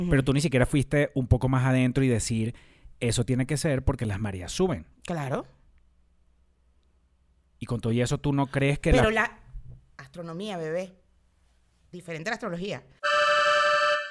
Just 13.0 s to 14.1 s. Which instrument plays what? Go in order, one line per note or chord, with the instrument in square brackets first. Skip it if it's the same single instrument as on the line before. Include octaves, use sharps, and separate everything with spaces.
[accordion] D5 E6 F#6 G6